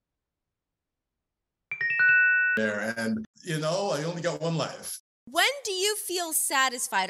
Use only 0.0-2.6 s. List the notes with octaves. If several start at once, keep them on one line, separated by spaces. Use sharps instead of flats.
D7
A#6
E7
F#6
E7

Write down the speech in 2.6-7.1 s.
there. And, you know, I only got one life. When do you feel satisfied?